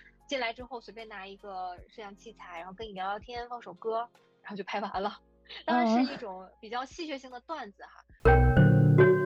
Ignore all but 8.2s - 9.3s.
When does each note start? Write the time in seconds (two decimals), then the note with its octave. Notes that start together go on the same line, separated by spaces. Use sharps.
8.25 B1 A#4 C#5 G5
8.57 A#2 D3 F#3 C5
8.98 F#4 C#5